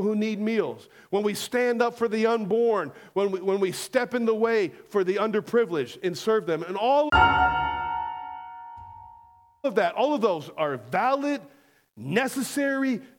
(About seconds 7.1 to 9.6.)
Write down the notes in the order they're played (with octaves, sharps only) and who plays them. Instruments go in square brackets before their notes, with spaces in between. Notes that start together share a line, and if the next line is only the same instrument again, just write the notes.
[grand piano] F#5 A5 A#5 F6